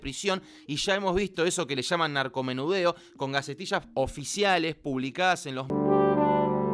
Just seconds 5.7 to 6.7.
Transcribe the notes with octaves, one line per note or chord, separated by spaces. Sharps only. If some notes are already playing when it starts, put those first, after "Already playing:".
Already playing: D2 D3 G3
G4
D4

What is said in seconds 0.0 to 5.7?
prisión. Y ya hemos visto eso que le llaman narcomenudeo, con gacetillas oficiales publicadas en los